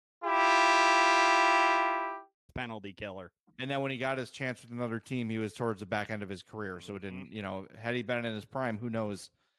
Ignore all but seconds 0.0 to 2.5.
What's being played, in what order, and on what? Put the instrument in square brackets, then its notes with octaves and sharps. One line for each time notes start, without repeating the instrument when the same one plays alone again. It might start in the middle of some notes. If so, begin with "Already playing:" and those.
[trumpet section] E4 F4 G4